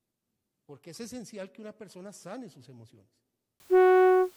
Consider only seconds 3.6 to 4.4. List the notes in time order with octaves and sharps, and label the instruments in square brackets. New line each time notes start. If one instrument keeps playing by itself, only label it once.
[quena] F#4